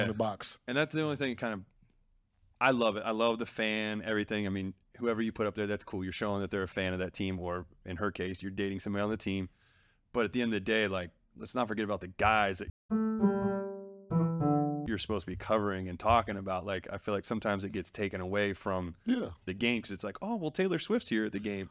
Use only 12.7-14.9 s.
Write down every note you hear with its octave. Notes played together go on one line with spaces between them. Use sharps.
A3
G3
E3
D3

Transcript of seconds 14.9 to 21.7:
you're supposed to be covering and talking about. Like, I feel like sometimes it gets taken away from Yeah. the game because it's like, oh, well, Taylor Swift's here at the game.